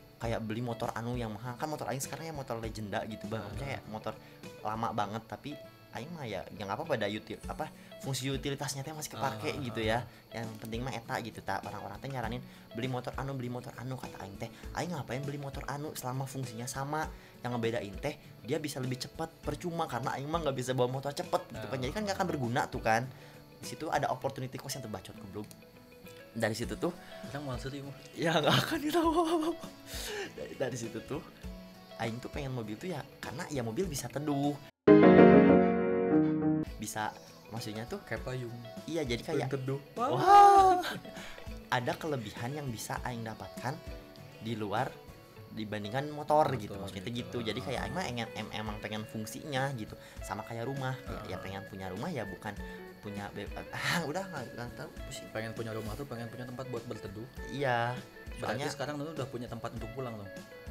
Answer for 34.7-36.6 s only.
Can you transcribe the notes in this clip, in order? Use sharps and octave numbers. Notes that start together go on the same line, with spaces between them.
D#3 G#3
F#3 A#3
F#3 A#3
G#3 C#4
F#3 A#3
D#3
D#3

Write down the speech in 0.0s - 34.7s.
kayak beli motor anu yang mahal kan motor aing sekarang ya motor legenda gitu bang kayak motor lama banget tapi aing mah ya yang apa pada util apa fungsi utilitasnya teh masih kepake Ah, gitu ya. yang penting mah eta gitu tak orang-orang teh nyaranin beli motor anu beli motor anu kata aing teh. Aing ngapain beli motor anu selama fungsinya sama? Yang ngebedain teh dia bisa lebih cepat percuma karena aing mah nggak bisa bawa motor cepet gitu kan. Jadi kan nggak akan berguna tuh kan. Di situ ada opportunity cost yang terbacot goblok. Dari situ tuh Orang mau serius. ya nggak akan ditahu dari, dari situ tuh Aing tuh pengen mobil tuh ya karena ya mobil bisa teduh